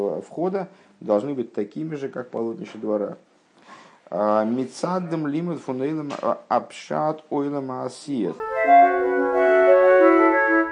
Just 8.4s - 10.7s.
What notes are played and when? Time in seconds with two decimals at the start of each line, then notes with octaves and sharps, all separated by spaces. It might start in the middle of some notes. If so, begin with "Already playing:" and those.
Already playing: A4
8.50 C5 E5
8.66 C#4 F5
8.83 F#4
8.99 B4
9.16 C#4
9.32 F#4 E5
9.48 A4
9.64 C#5
9.81 F#4
9.98 E4
10.15 A4
10.31 C#5
10.47 E4